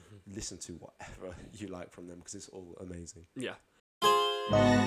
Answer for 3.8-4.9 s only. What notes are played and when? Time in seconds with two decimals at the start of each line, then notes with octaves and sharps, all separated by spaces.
4.02 F4 G#4 C5
4.51 G#1 G#2 C#3 B3 F#4 D#5 A5 A#6